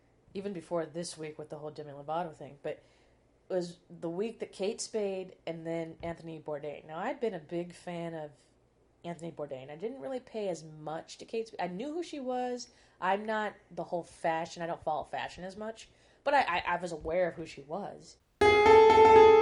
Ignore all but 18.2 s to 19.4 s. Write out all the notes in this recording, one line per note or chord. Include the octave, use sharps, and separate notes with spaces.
G#4
A4
A4
A4
G#4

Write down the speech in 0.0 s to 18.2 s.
even before this week with the whole Demi Lovato thing, but it was the week that Kate Spade and then Anthony Bourdain. Now, I'd been a big fan of Anthony Bourdain. I didn't really pay as much to Kate Spade. I knew who she was. I'm not the whole fashion. I don't follow fashion as much, but I, I, I was aware of who she was.